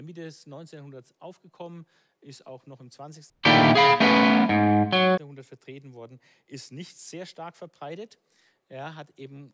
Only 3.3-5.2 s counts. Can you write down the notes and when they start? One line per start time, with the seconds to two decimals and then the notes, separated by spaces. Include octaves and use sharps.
3.45 A#2 D3 D#3 A3 E4 G4
3.75 G#4 F5 B5
4.00 A3 B3 C#4 B4
4.49 G#2
4.93 F#3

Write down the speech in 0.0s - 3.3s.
Mitte des 19. Jahrhunderts aufgekommen, ist auch noch im 20.